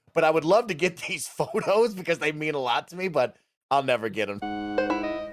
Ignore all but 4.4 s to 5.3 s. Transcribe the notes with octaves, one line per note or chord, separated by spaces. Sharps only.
G#2 F#5
C5
E4
D#5